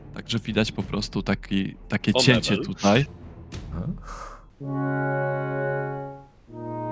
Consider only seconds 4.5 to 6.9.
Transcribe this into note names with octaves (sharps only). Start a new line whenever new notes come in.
C#3 G#3 C#4 F#4
A#2 G#3 D#4